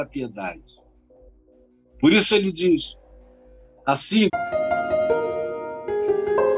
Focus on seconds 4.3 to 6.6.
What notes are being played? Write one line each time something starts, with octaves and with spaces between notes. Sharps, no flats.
F5
D#5
F5
D#5
A#4
G#4
G4
G#4
C5